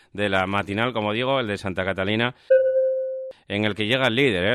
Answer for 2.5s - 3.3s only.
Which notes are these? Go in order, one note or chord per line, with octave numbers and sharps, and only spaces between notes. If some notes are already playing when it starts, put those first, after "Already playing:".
Already playing: C5